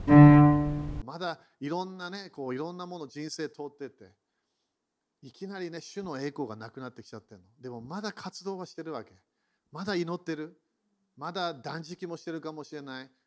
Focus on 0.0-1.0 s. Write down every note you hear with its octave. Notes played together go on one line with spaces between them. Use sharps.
D3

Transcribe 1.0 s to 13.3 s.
まだいろんなね、こういろんなもの人生通ってて、いきなりね、主の栄光がなくなってきちゃってるの。でもまだ活動はしてるわけ。まだ祈ってる。まだ断食もしてるかもしれない。